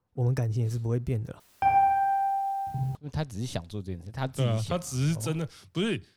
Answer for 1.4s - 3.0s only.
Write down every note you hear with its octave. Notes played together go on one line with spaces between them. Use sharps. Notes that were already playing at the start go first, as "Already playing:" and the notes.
G5
C3